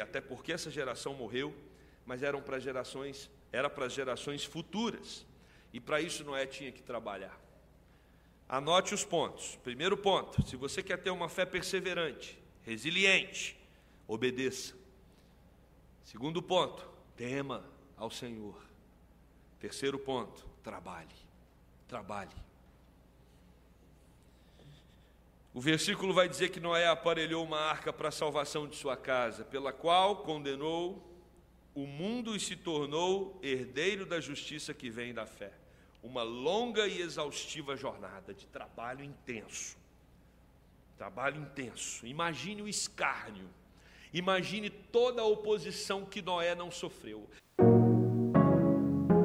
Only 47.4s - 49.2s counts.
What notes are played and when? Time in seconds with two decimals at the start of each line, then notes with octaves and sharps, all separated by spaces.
47.59 A#2 F#3 A#3 D#4 F#4
48.34 F#2 C#3 E3 G#3 C#4
49.10 F3 G#3